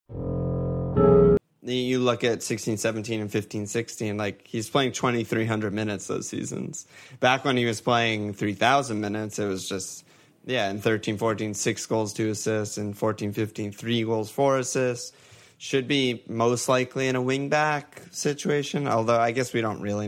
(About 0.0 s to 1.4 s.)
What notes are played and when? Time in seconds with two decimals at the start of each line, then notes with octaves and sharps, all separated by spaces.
0.12 F1
0.96 B1 E2 A3 C#4 G#4 A4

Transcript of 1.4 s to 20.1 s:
you look at 16, 17, and 15, 16, like he's playing 2,300 minutes those seasons. Back when he was playing 3,000 minutes, it was just, yeah, in 13, 14, six goals, two assists, and 14, 15, three goals, four assists. Should be most likely in a wing back situation, although I guess we don't really